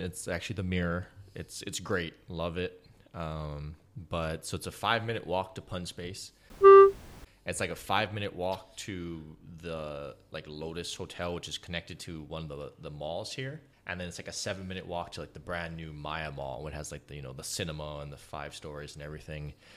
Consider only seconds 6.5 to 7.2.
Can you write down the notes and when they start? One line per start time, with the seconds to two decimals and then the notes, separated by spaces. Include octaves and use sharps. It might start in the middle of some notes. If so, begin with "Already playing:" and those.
6.64 G4